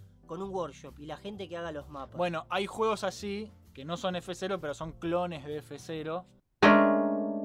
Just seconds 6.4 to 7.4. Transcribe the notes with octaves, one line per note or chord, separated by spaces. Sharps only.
G#3 A3 C#4 D4 A#4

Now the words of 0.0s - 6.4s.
con un workshop y la gente que haga los mapas. Bueno, hay juegos así que no son F0, pero son clones de F0.